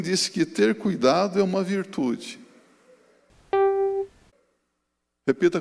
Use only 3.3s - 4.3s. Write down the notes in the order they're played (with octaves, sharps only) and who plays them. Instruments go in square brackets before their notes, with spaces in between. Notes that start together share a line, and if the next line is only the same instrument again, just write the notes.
[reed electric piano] G4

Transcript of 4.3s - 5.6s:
Repita